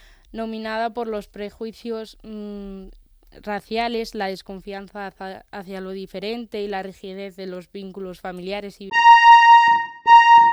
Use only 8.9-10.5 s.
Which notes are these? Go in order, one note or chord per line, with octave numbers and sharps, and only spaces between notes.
A#5
A#5